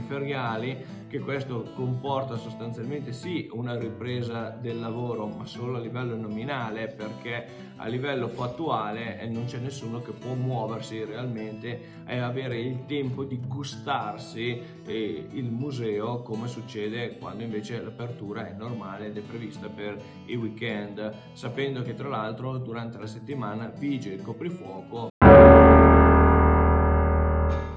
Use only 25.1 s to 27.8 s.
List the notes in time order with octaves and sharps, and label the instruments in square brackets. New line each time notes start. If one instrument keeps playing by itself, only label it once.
[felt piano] D#1 D2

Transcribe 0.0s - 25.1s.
feriali, che questo comporta sostanzialmente sì una ripresa del lavoro, ma solo a livello nominale, perché a livello fattuale eh, non c'è nessuno che può muoversi realmente e avere il tempo di gustarsi eh, il museo come succede quando invece l'apertura è normale ed è prevista per i weekend weekend, sapendo che tra l'altro durante la settimana vige il coprifuoco